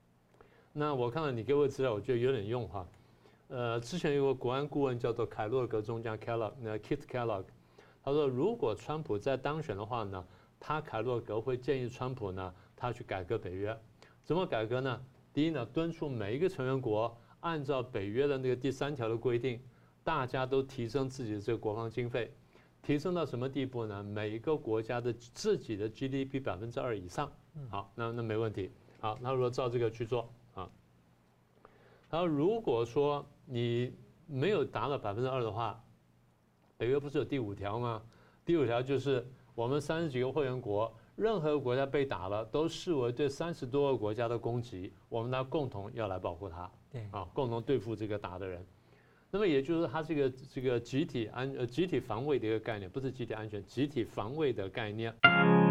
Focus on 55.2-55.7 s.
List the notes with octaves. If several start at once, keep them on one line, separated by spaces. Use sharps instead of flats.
C#3 F3 G#3 F5